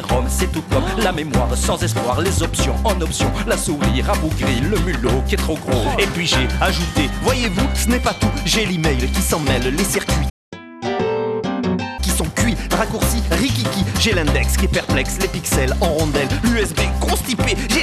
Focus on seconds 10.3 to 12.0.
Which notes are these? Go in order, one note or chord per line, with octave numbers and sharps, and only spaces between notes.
E4
A#3 G4 D5 E5 F#5 G5
A#2 G3 A4 C5 A#5
G3 A#3 C4 D4
F2 A#2 E3 F#3 G3
C5 G5 A5 A#5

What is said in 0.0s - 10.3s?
roms, c'est tout comme la mémoire sans espoir, les options en option, la souris rabougrie, le mulot qui est trop Et puis j'ai ajouté, voyez-vous, ce n'est pas tout. J'ai l'email qui s'en mêle, les circuits